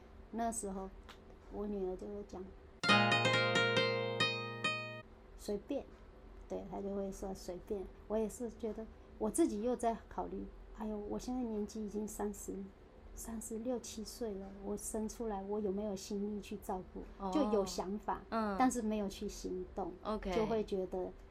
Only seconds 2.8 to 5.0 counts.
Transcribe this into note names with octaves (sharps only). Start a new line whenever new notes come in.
F5
A#2 G#3 D#5
D#5
C5
A#4
A#4
C5
D#5
D#5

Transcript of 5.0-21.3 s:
随便，对，她就会说随便。我也是觉得，我自己又在考虑，哎呦，我现在年纪已经三十，三十六七岁了，我生出来，我有没有心力去照顾？就有想法，嗯，但是没有去行动，OK，就会觉得。